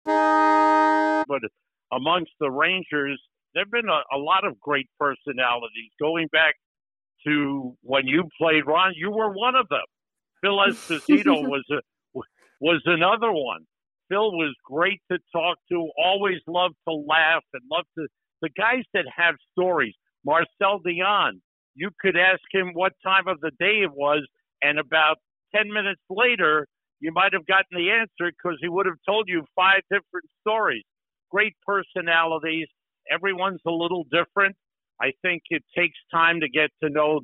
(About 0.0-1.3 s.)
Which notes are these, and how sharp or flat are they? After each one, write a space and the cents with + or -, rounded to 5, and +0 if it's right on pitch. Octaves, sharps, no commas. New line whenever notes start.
D#4 +0 G#4 +0